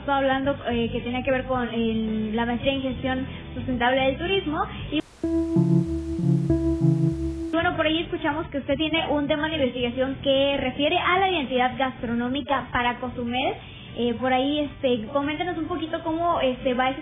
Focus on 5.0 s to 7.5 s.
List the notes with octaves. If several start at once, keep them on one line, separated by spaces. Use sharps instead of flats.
D2 E4
C#3 F3
D2
C#3 F3
C#2 E4
C#3 E3
C#2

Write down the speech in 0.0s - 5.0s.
estado hablando, eh, que tenía que ver con el- la maestría en gestión sustentable del turismo. Y